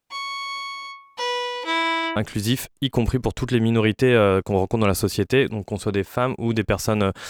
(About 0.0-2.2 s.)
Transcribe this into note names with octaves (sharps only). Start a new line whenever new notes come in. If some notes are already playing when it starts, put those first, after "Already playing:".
C#6
B4
E4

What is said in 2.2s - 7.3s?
inclusif, y compris pour toutes les minorités euh, qu'on rencontre dans la société, donc qu'on soit des femmes ou des personnes